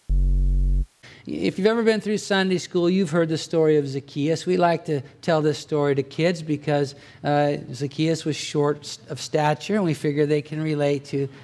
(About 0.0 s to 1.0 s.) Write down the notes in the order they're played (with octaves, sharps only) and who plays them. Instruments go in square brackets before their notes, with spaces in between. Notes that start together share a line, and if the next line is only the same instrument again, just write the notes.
[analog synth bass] F#1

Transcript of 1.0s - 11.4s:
If you've ever been through Sunday school, you've heard the story of Zacchaeus. We like to tell this story to kids because uh, Zacchaeus was short of stature, and we figure they can relate to,